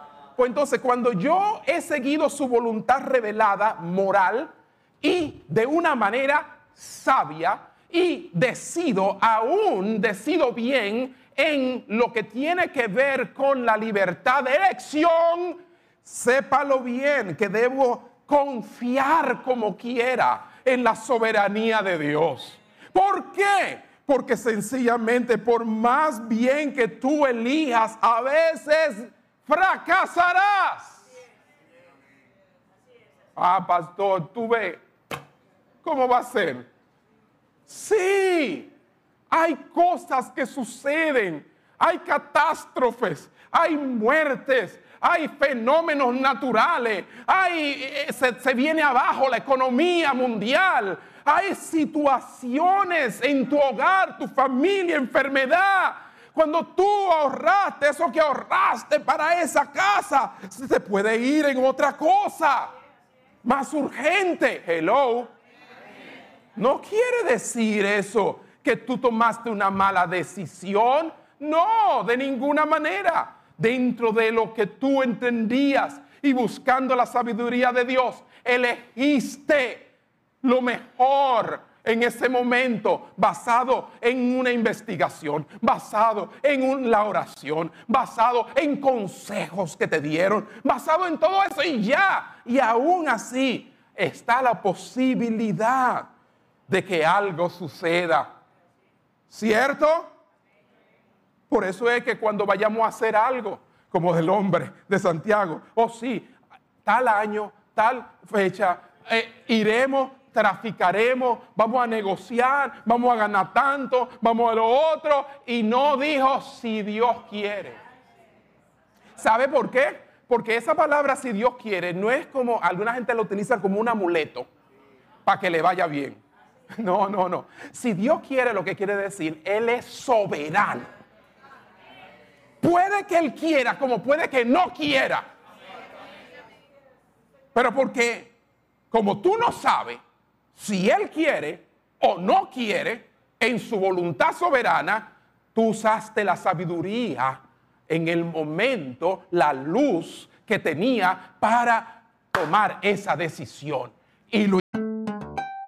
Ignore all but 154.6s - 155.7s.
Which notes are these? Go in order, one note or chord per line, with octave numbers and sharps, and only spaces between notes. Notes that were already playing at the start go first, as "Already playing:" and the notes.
A3
G#3
D2
G5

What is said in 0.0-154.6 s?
Pues entonces, cuando yo he seguido su voluntad revelada, moral, y de una manera sabia, y decido, aún decido bien en lo que tiene que ver con la libertad de elección, Sépalo bien que debo confiar como quiera en la soberanía de Dios. ¿Por qué? Porque sencillamente por más bien que tú elijas, a veces fracasarás. Ah, pastor, tú ve, ¿cómo va a ser? Sí, hay cosas que suceden, hay catástrofes, hay muertes, hay fenómenos naturales, hay, eh, se, viene abajo la economía mundial, hay situaciones en tu hogar, tu familia, enfermedad. Cuando tú ahorraste eso que ahorraste para esa casa, se puede ir en otra cosa más urgente. Hello. No quiere decir eso que tú tomaste una mala decisión. No, de ninguna manera dentro de lo que tú entendías y buscando la sabiduría de Dios, elegiste lo mejor en ese momento, basado en una investigación, basado en la oración, basado en consejos que te dieron, basado en todo eso y ya. Y aún así está la posibilidad de que algo suceda. ¿Cierto? Por eso es que cuando vayamos a hacer algo, como del hombre de Santiago, oh sí, tal año, tal fecha, eh, iremos, traficaremos, vamos a negociar, vamos a ganar tanto, vamos a lo otro, y no dijo si Dios quiere. ¿Sabe por qué? Porque esa palabra si Dios quiere no es como alguna gente la utiliza como un amuleto para que le vaya bien. No, no, no. Si Dios quiere lo que quiere decir, Él es soberano. Puede que Él quiera como puede que no quiera. Pero porque como tú no sabes si Él quiere o no quiere, en su voluntad soberana, tú usaste la sabiduría en el momento, la luz que tenía para tomar esa decisión. y lo